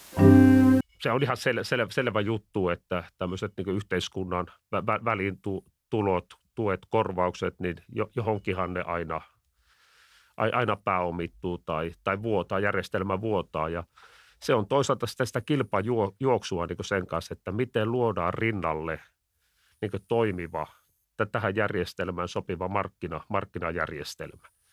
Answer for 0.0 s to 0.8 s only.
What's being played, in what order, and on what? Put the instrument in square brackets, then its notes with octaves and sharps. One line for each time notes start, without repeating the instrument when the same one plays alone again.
[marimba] G2 E3 G3 D4 G4 [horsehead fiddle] C4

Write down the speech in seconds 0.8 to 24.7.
se on ihan sel, sel, selvä juttu, että tämmöiset niin yhteiskunnan vä, väliin tulot, tuet, korvaukset, niin johonkinhan ne aina, aina pääomittuu tai, tai vuotaa, järjestelmä vuotaa ja se on toisaalta sitä kilpajuoksua niin sen kanssa, että miten luodaan rinnalle niin toimiva, tähän järjestelmään sopiva markkina, markkinajärjestelmä.